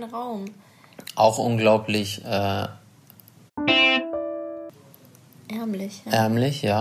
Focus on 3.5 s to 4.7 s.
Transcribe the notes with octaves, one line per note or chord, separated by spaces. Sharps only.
D4
C4 E4
D5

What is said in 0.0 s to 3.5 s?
Raum. auch unglaublich äh,